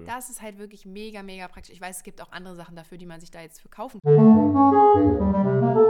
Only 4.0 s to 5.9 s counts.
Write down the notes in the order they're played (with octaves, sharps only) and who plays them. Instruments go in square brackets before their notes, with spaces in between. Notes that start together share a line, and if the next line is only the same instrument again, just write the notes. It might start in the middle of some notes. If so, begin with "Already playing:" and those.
[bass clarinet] D3
A3
G2
C#4
G#4
G2
D#2
G3
G3
C3
A#3
A4